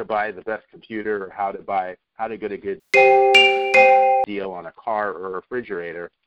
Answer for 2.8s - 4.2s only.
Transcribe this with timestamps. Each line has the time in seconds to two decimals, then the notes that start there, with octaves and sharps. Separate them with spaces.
2.94 G4 C5 G5 C7 D#7
3.34 D7 F7
3.74 C5 G5 C7 D#7